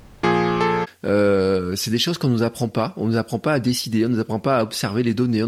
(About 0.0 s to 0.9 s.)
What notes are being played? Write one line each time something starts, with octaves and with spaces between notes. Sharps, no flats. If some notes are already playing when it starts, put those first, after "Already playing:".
A#2 F3 G#4
A4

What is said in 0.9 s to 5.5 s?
euh, c'est des choses qu'on nous apprend pas. On nous apprend pas à décider, on nous apprend pas à observer les données, on